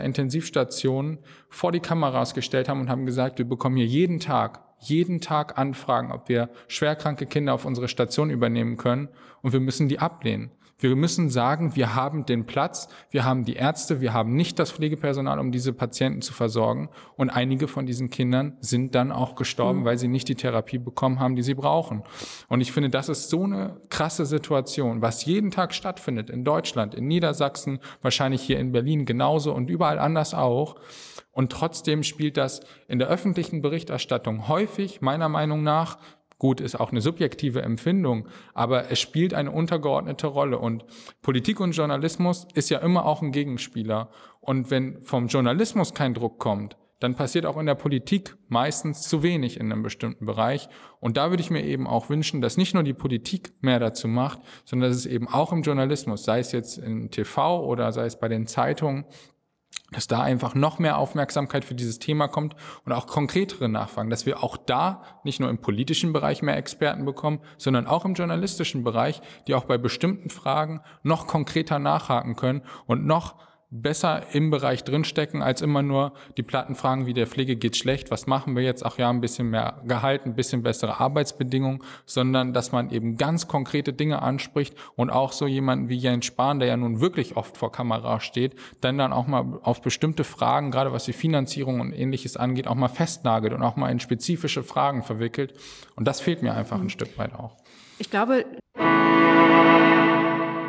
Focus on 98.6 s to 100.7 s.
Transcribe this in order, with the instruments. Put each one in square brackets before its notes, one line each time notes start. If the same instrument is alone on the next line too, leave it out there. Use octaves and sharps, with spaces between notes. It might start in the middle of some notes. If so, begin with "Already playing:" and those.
[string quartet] C#3 E3 A3 B3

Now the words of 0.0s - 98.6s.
Intensivstationen vor die Kameras gestellt haben und haben gesagt, wir bekommen hier jeden Tag jeden Tag anfragen, ob wir schwerkranke Kinder auf unsere Station übernehmen können und wir müssen die ablehnen. Wir müssen sagen, wir haben den Platz, wir haben die Ärzte, wir haben nicht das Pflegepersonal, um diese Patienten zu versorgen und einige von diesen Kindern sind dann auch gestorben, mhm. weil sie nicht die Therapie bekommen haben, die sie brauchen. Und ich finde, das ist so eine krasse Situation, was jeden Tag stattfindet in Deutschland, in Niedersachsen, wahrscheinlich hier in Berlin genauso und überall anders auch. Und trotzdem spielt das in der öffentlichen Berichterstattung häufig, meiner Meinung nach, gut, ist auch eine subjektive Empfindung, aber es spielt eine untergeordnete Rolle. Und Politik und Journalismus ist ja immer auch ein Gegenspieler. Und wenn vom Journalismus kein Druck kommt, dann passiert auch in der Politik meistens zu wenig in einem bestimmten Bereich. Und da würde ich mir eben auch wünschen, dass nicht nur die Politik mehr dazu macht, sondern dass es eben auch im Journalismus, sei es jetzt im TV oder sei es bei den Zeitungen, dass da einfach noch mehr Aufmerksamkeit für dieses Thema kommt und auch konkretere Nachfragen, dass wir auch da nicht nur im politischen Bereich mehr Experten bekommen, sondern auch im journalistischen Bereich, die auch bei bestimmten Fragen noch konkreter nachhaken können und noch besser im Bereich drinstecken, als immer nur die Platten fragen, wie der Pflege geht schlecht, was machen wir jetzt? Ach ja, ein bisschen mehr Gehalt, ein bisschen bessere Arbeitsbedingungen, sondern dass man eben ganz konkrete Dinge anspricht und auch so jemanden wie Jens Spahn, der ja nun wirklich oft vor Kamera steht, dann dann auch mal auf bestimmte Fragen, gerade was die Finanzierung und ähnliches angeht, auch mal festnagelt und auch mal in spezifische Fragen verwickelt. Und das fehlt mir einfach ein Stück weit auch. Ich glaube,